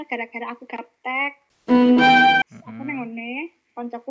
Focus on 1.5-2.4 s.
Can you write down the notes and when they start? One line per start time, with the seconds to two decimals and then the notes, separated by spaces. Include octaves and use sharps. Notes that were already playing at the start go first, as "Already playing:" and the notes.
1.69 B3
2.00 G5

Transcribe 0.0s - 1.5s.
gara-gara aku gaptek